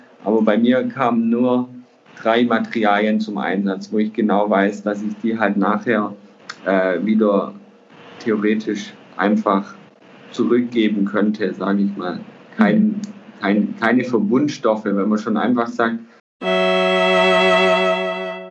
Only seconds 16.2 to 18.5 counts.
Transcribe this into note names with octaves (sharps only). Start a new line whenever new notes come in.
F#3 E5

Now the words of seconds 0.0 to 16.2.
Aber bei mir kamen nur drei Materialien zum Einsatz, wo ich genau weiß, dass ich die halt nachher äh, wieder theoretisch einfach zurückgeben könnte, sage ich mal. Kein, kein, keine Verbundstoffe, wenn man schon einfach sagt,